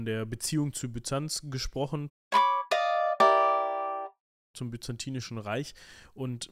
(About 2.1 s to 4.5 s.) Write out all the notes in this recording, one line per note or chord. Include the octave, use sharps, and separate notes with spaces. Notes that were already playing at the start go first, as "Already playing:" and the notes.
C#5 B5 C6 D6
D5 D#5 F5
E4 G4 A#4 D5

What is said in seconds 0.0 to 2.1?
der Beziehung zu Byzanz gesprochen,